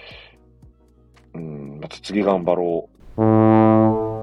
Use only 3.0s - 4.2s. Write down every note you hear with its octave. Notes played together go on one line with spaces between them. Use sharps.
A2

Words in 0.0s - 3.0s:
うん、また次頑張ろう。